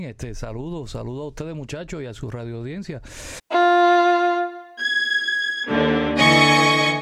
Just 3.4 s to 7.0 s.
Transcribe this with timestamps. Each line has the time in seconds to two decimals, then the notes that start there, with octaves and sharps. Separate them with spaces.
3.51 F4
4.80 G#6
5.68 D#2 D3
6.18 D3 E3 D#5 G#5 C#6 G#6